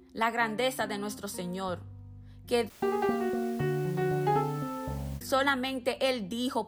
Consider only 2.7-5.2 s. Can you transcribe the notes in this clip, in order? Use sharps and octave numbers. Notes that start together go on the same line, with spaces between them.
A#3 G4
G#4
G4
A#3
F#4
A#3
D3 F#4
F3
F#4
D3
G#4
C4 A4
C4
C#2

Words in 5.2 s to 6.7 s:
solamente Él dijo